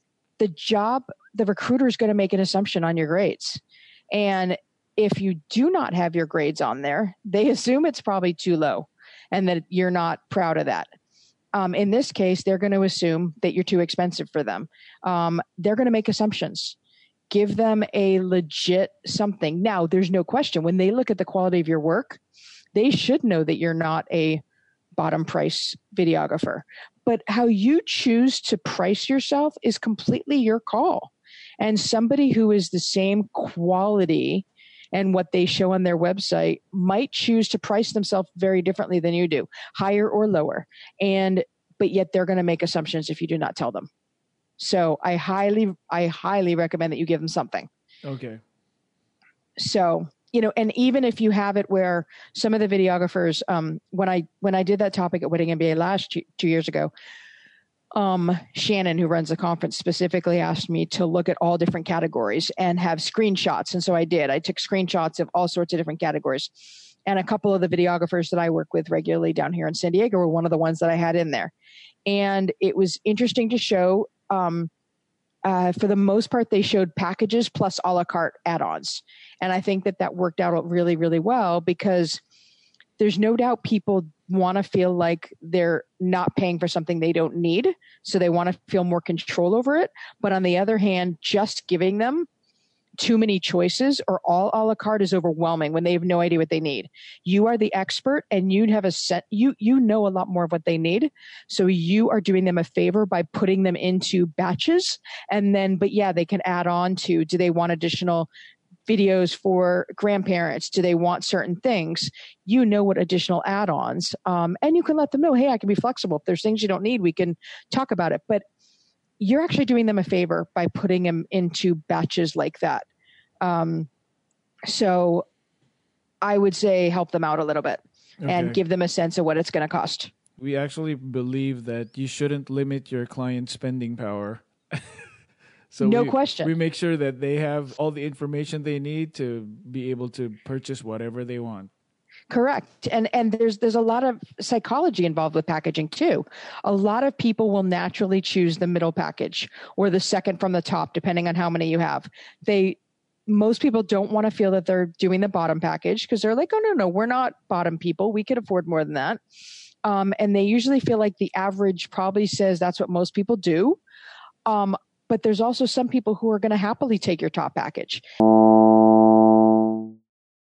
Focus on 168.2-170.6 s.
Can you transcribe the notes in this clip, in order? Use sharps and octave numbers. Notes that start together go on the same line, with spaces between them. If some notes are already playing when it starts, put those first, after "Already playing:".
Already playing: A2